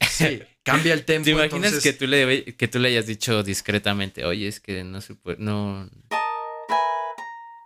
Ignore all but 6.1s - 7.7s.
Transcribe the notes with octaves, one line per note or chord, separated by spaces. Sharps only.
A#4 D#5 A5
A#4 B4 E5 G#5
A#5